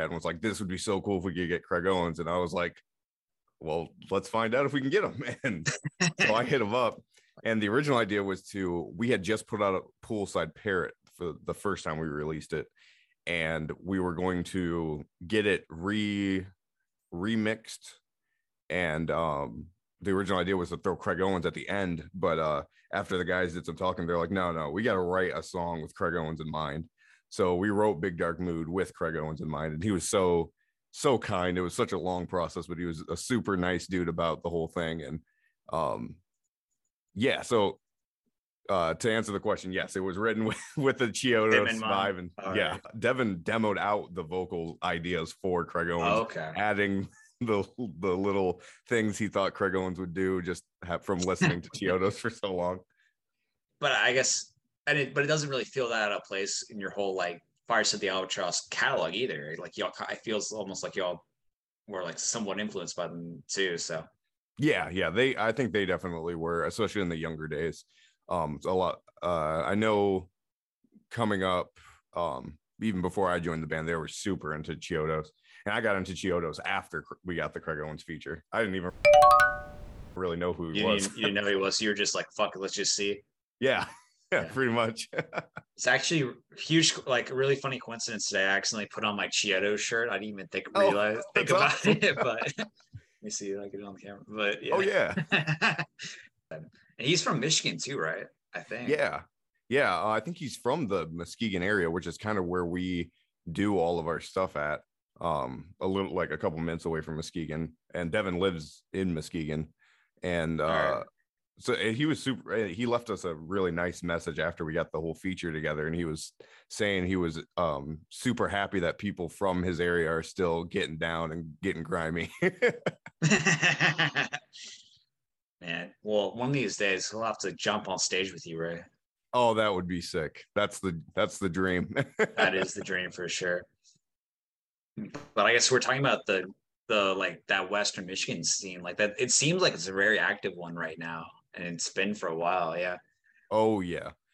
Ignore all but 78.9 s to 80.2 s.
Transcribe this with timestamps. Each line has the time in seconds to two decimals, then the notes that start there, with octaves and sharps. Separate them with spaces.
79.05 D5
79.14 F#5
79.22 C#6
79.31 D#6
79.40 F#6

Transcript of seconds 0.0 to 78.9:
and was like, This would be so cool if we could get Craig Owens. And I was like, Well, let's find out if we can get him. And so I hit him up. And the original idea was to we had just put out a poolside parrot for the first time we released it and we were going to get it re remixed and um the original idea was to throw Craig Owens at the end but uh after the guys did some talking they're like no no we got to write a song with Craig Owens in mind so we wrote Big Dark Mood with Craig Owens in mind and he was so so kind it was such a long process but he was a super nice dude about the whole thing and um yeah so uh to answer the question yes it was written with, with the Chiodos vibe and All yeah right. devin demoed out the vocal ideas for craig owens Oh, okay. adding the the little things he thought craig owens would do just have, from listening to Chiodos for so long But I guess and it but it doesn't really feel that out of place in your whole like Fires of the Albatross catalog either. Like y'all, it feels almost like y'all were like somewhat influenced by them too. So yeah yeah they i think they definitely were especially in the younger days um a lot uh i know coming up um even before i joined the band they were super into chiodos and i got into chiodos after we got the craig owens feature i didn't even